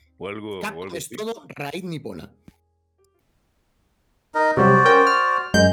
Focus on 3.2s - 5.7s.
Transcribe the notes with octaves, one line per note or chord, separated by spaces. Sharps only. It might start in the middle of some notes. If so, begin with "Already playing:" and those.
D#4 A#4 D#5
C3 F#3 G3 F#4 C5 D5
C#4 A#4 G5
F6
F#2 G#3 G6